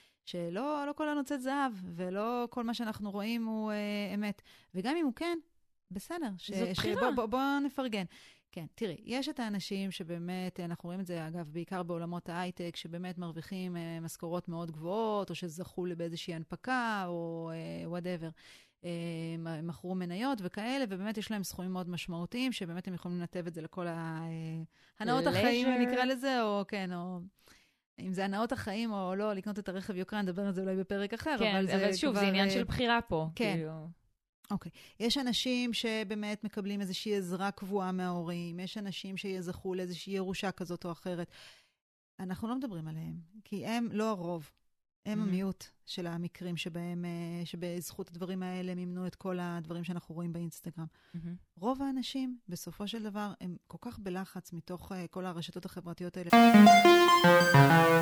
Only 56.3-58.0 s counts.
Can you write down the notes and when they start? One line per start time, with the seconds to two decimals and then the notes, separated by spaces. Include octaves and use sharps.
56.33 A#3
56.54 G#3
56.66 F5
56.85 F4
57.08 C6
57.24 F3
57.40 G6
57.54 C#3
57.70 E3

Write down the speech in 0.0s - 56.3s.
שלא לא כל הנוצץ זהב, ולא כל מה שאנחנו רואים הוא אה, אמת. וגם אם הוא כן, בסדר. ש- זאת בחירה. שבוא, בוא, בוא נפרגן. כן, תראי, יש את האנשים שבאמת, אנחנו רואים את זה, אגב, בעיקר בעולמות ההייטק, שבאמת מרוויחים אה, משכורות מאוד גבוהות, או שזכו באיזושהי הנפקה, או whatever. אה, מ- מכרו מניות וכאלה, ובאמת יש להם סכומים מאוד משמעותיים, שבאמת הם יכולים לנתב את זה לכל ה- אה. החיים, נקרא לזה, או כן, או... אם זה הנאות החיים או לא, לקנות את הרכב יוקרה, נדבר על זה אולי בפרק אחר, כן, אבל זה אבל שוב, כבר, זה עניין אה, של בחירה פה. כן. כאילו. אוקיי. יש אנשים שבאמת מקבלים איזושהי עזרה קבועה מההורים, יש אנשים שיזכו לאיזושהי ירושה כזאת או אחרת. אנחנו לא מדברים עליהם, כי הם לא הרוב. הם. המיעוט של המקרים שבהם, אה, שבזכות הדברים האלה מימנו את כל הדברים שאנחנו רואים באינסטגרם. רוב האנשים, בסופו של דבר, הם כל כך בלחץ מתוך uh, כל הרשתות החברתיות האלה,